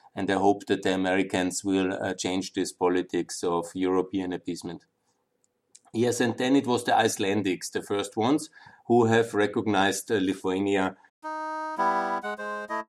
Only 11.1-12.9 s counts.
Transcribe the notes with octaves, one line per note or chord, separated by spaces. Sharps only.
D#4
G3 B3 E4
G#3 F#5
G#3 C5
A3 E4 D#5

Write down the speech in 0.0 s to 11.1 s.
And I hope that the Americans will uh, change this politics of European appeasement. Yes, and then it was the Icelandics, the first ones, who have recognized uh, Lithuania.